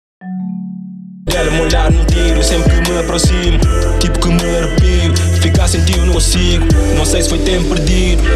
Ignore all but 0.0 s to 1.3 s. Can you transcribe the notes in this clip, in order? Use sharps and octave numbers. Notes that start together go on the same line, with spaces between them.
F#3
D3
A3
C4